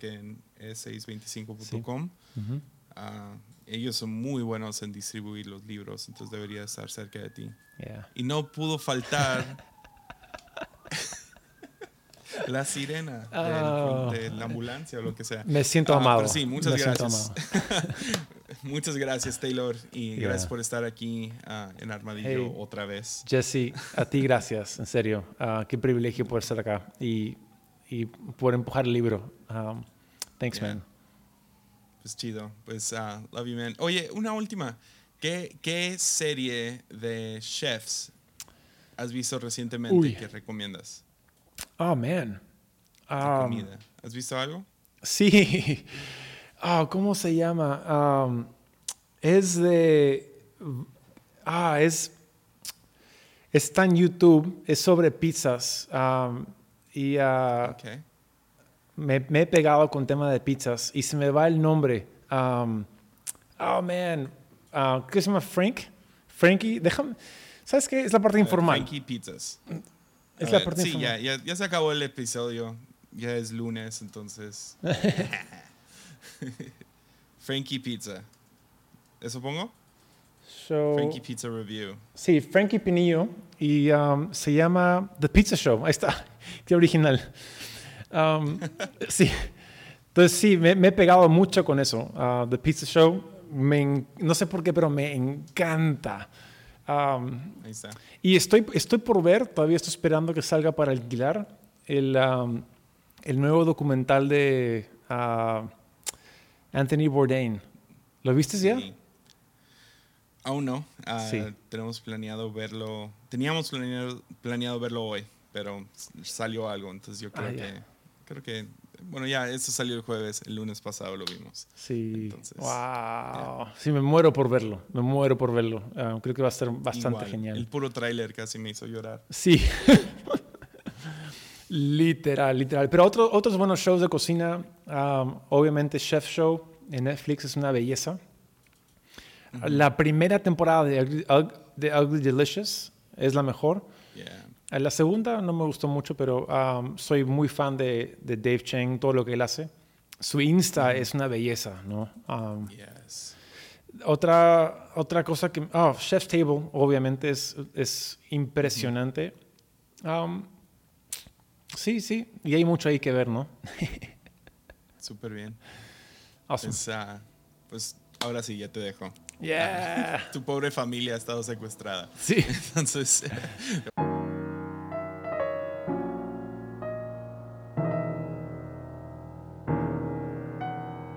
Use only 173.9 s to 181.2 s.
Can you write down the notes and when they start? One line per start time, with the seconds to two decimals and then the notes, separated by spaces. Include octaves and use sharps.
173.98 F#2 D#3 A#3 G#5
174.92 E5
175.24 E5
175.32 D#5
175.40 C#5
175.87 A#1 A#2 F#3 C#4
176.82 D#5
177.77 E1 E2 D#3 E5
177.85 D#5
177.91 E5
179.67 E1 E2 D#3 A#3 C#4
180.61 F#5